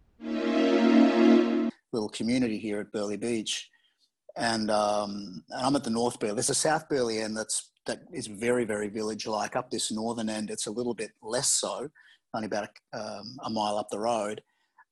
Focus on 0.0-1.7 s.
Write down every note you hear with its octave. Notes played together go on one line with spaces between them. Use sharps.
A#3 C#4 D#4 F4 E5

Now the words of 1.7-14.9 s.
little community here at Burleigh Beach. And, um, and I'm at the North Burleigh. There's a South Burleigh end that's that is very, very village-like. Up this northern end, it's a little bit less so, only about a, um, a mile up the road